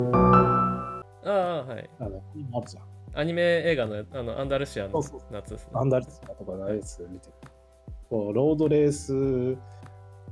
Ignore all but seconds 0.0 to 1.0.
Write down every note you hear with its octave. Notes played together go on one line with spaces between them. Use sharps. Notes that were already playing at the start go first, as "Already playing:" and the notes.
Already playing: B2
B1 D6
E6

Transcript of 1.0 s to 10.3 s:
ああはいあの、今あるじゃん。アニメ映画のあのアンダルシアのそうそう夏ですねアンダルスとかのやつ見てこう、ロードレース